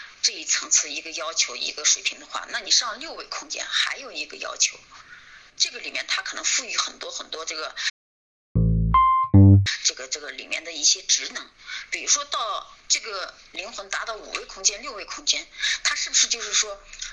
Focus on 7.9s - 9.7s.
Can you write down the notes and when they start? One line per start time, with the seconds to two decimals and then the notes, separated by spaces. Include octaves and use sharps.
8.56 A1
8.94 C6
9.34 G2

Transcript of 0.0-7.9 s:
这一层次一个要求一个水平的话，那你上六维空间还有一个要求。这个里面它可能赋予很多很多这个